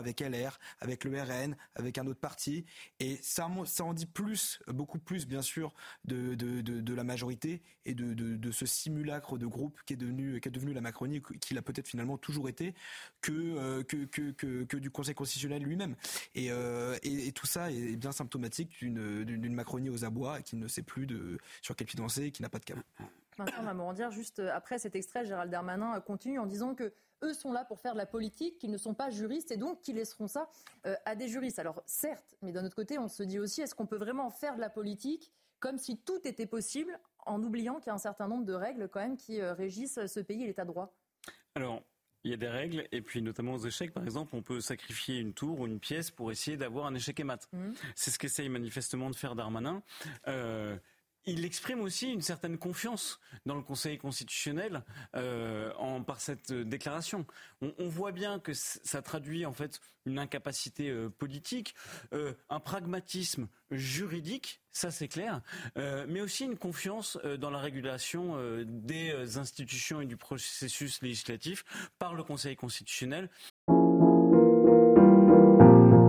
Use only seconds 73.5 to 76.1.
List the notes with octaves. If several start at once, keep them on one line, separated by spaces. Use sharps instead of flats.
F3 A#3 C#4 E4 G#4
F3 A#3 C#4 E4 G#4
E3 A#3 F4 A#4
E3 A#3 F4 A#4
E3 G3 A#3 F4
E3 G3 A#3 F4
A#2 F3 C4 G4
A#2 F3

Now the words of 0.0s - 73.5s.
avec LR, avec le RN, avec un autre parti? Et ça, ça en dit plus, beaucoup plus bien sûr, de, de, de, de la majorité et de, de, de, ce simulacre de groupe qui est devenu, qui est devenu la Macronie, qu'il a peut-être finalement toujours été, que, euh, que, que, que, que, du Conseil constitutionnel lui-même. Et, euh, et, et, tout ça est bien symptomatique d'une, d'une Macronie aux abois qui ne sait plus de, sur quel pied danser, qui n'a pas de cap. Vincent Mamorandière, juste euh, après cet extrait, Gérald Darmanin euh, continue en disant que eux sont là pour faire de la politique, qu'ils ne sont pas juristes et donc qu'ils laisseront ça euh, à des juristes. Alors certes, mais d'un autre côté, on se dit aussi, est-ce qu'on peut vraiment faire de la politique comme si tout était possible en oubliant qu'il y a un certain nombre de règles quand même qui régissent ce pays et l'état de droit? Alors, il y a des règles, et puis notamment aux échecs, par exemple, on peut sacrifier une tour ou une pièce pour essayer d'avoir un échec et mat. Mmh. C'est ce qu'essaye manifestement de faire Darmanin. Euh, il exprime aussi une certaine confiance dans le Conseil constitutionnel euh, par cette déclaration. On, voit bien que ça traduit en fait une incapacité euh, politique, euh, un pragmatisme juridique, ça c'est clair, euh, mais aussi une confiance euh, dans la régulation euh, des institutions et du processus législatif par le Conseil constitutionnel,